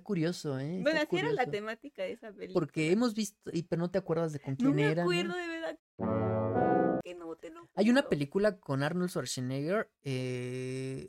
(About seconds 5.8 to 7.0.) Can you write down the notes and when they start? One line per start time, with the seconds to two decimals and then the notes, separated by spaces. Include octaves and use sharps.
6.00 F#2 A2
6.55 C2 F2 C#3 F3 B3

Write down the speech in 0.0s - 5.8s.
curioso, ¿eh? bueno, así era la temática de esa película. Porque hemos visto, y pero no te acuerdas de con quién No me era. ¿no? acuerdo, de verdad